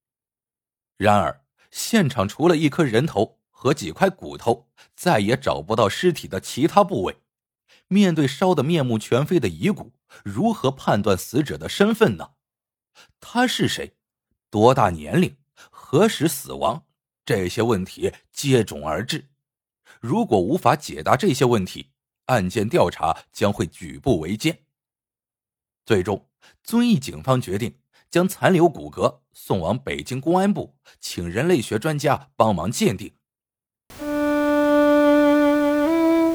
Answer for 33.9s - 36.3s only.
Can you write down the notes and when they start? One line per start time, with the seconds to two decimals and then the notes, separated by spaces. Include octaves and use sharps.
34.04 D4
35.87 E4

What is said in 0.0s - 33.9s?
然而，现场除了一颗人头和几块骨头，再也找不到尸体的其他部位。面对烧得面目全非的遗骨，如何判断死者的身份呢？他是谁？多大年龄？何时死亡？这些问题接踵而至。如果无法解答这些问题，案件调查将会举步维艰。最终，遵义警方决定。将残留骨骼送往北京公安部，请人类学专家帮忙鉴定。